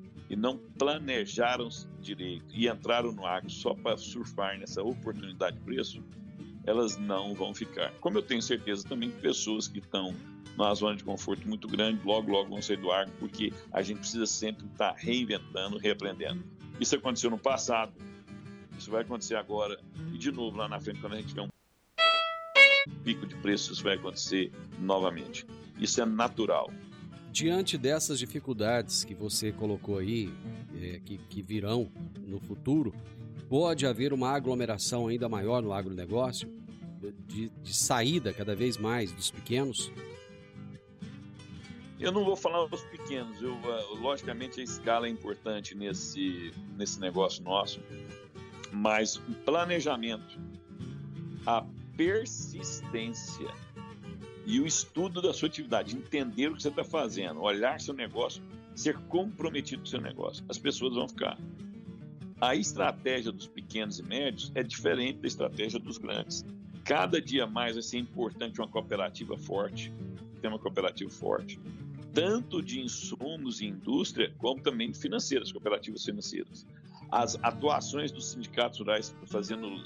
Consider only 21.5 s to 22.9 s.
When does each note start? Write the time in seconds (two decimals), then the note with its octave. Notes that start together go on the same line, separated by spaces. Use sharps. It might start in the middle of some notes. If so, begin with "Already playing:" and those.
21.99 E5
22.56 C#5